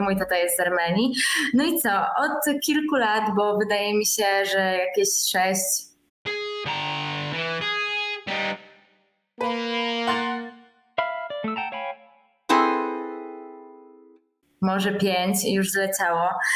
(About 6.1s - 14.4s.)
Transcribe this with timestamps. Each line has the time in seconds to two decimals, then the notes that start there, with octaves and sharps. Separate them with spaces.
6.26 G#4
6.66 D3 A#5
7.33 E3
7.61 G#4
8.27 G3 D#4
9.41 A#3 B4
10.07 F#5 C6 A6
10.98 E5 F5 B5 F6
11.30 D5
11.44 A3 E6
11.56 F#5 G5 A5 A#5
11.72 C#5 F5 G5 G#5 B5
12.49 C4 E4 G#4 A4 B4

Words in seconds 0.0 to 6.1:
Mój tata jest z Armenii. No i co? Od kilku lat, bo wydaje mi się, że jakieś sześć